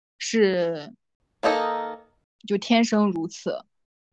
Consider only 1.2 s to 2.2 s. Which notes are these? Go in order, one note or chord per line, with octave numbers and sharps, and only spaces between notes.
D#3 A#3 D#4 A4 D#5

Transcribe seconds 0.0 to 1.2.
是